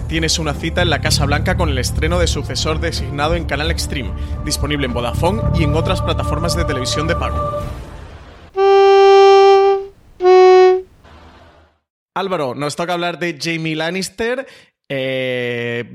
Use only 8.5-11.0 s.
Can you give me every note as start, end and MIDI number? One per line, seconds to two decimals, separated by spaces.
8.57 9.84 67
10.23 10.74 66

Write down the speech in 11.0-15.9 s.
Álvaro, nos toca hablar de Jamie Lannister. Eh,